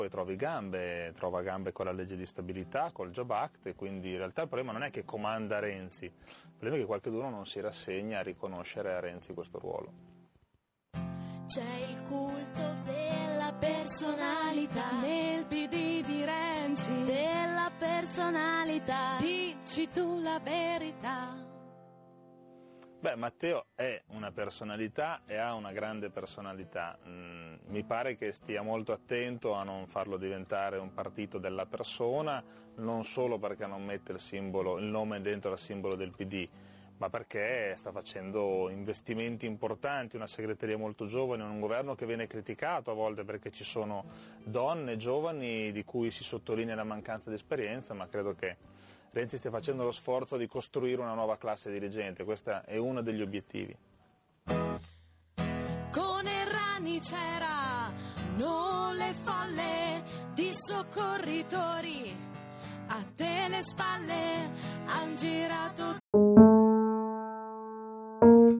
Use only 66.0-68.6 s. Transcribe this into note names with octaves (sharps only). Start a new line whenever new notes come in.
G#3
A3
A#3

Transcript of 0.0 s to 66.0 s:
e trovi gambe, trova gambe con la legge di stabilità, col Job Act e quindi in realtà il problema non è che comanda Renzi, il problema è che qualcuno non si rassegna a riconoscere a Renzi questo ruolo. C'è il culto della personalità nel PD di Renzi, personalità. Dici tu la verità. Beh, Matteo è una personalità e ha una grande personalità. Mm, mi pare che stia molto attento a non farlo diventare un partito della persona, non solo perché non mette il, simbolo, il nome dentro al simbolo del PD, ma perché sta facendo investimenti importanti, una segreteria molto giovane, un governo che viene criticato a volte perché ci sono donne giovani di cui si sottolinea la mancanza di esperienza, ma credo che Renzi stia facendo lo sforzo di costruire una nuova classe dirigente, questo è uno degli obiettivi. Con Errani c'era non le folle di soccorritori. A te le spalle han girato